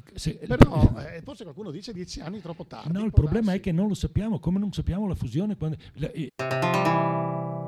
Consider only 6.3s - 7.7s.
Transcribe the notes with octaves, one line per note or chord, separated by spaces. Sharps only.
C3
C3
F3
G3
E3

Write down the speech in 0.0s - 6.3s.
Se, Però eh, forse qualcuno dice dieci anni troppo tardi. No, il problema darsi. è che non lo sappiamo, come non sappiamo la fusione. Quando, la,